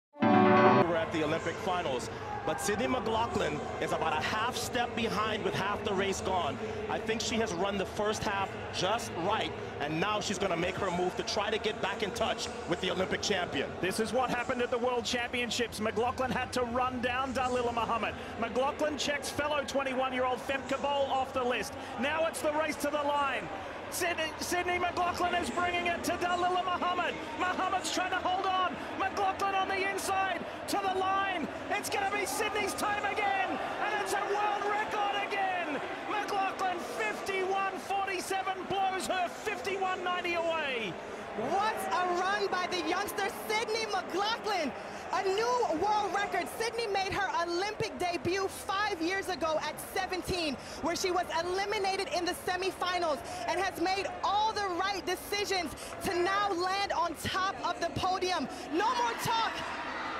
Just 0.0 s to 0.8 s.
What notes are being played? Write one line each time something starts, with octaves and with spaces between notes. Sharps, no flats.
A2 G3 D4 F#4
A2
B2
B2
C3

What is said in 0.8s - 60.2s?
were at the Olympic finals. But Sydney McLaughlin is about a half step behind with half the race gone. I think she has run the first half just right, and now she's going to make her move to try to get back in touch with the Olympic champion. This is what happened at the World Championships. McLaughlin had to run down Dalilah Muhammad. McLaughlin checks fellow 21-year-old Femke Bol off the list. Now it's the race to the line. Sydney, Sydney McLaughlin is bringing it to Dalilah Muhammad. Muhammad's trying to hold on. McLaughlin on the inside to the line. It's going to be Sydney's time again, and it's a world record again. McLaughlin 51.47 blows her 51.90 away. What a run by the youngster Sydney McLaughlin. A new world record. Sydney made her Olympic debut five years ago at 17, where she was eliminated in the semifinals and has made all the right decisions to now land on top of the podium. No more talk.